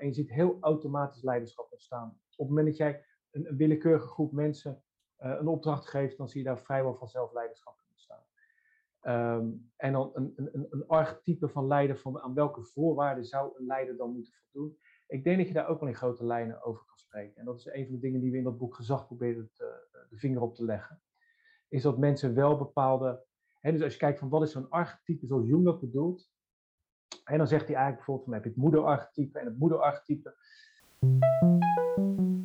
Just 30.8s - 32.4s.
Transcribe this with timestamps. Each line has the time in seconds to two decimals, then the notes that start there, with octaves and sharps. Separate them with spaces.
31.03 C3
31.22 E5
31.42 F3
31.62 G#5
31.77 B4
31.97 G3
32.18 F#3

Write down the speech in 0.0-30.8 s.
En je ziet heel automatisch leiderschap ontstaan. Op het moment dat jij een, willekeurige groep mensen uh, een opdracht geeft, dan zie je daar vrijwel vanzelf leiderschap in ontstaan. Um, en dan een, een, een archetype van leider, van aan welke voorwaarden zou een leider dan moeten voldoen. Ik denk dat je daar ook wel in grote lijnen over kan spreken. En dat is een van de dingen die we in dat boek gezag proberen te, de vinger op te leggen. Is dat mensen wel bepaalde. Hè, dus als je kijkt van wat is zo'n archetype zoals Jung dat bedoelt. En dan zegt hij eigenlijk bijvoorbeeld van heb je het moederarchetype. En het moederarchetype